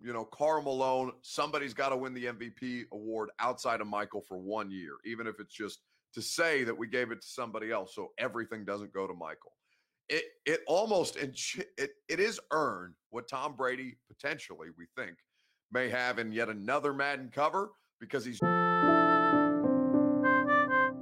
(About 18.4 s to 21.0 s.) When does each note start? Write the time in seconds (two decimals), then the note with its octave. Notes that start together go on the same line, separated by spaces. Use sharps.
18.42 F3 A4
18.82 D4
18.88 E4
19.33 D4
19.64 C4
19.94 D4
20.24 C5
20.47 D5
20.70 C5